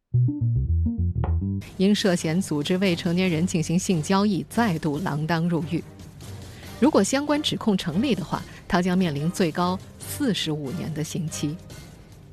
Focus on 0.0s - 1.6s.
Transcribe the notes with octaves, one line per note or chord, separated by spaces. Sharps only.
B2
D4
A#2
C2
E2
A#3
F2
D#1
E2
G2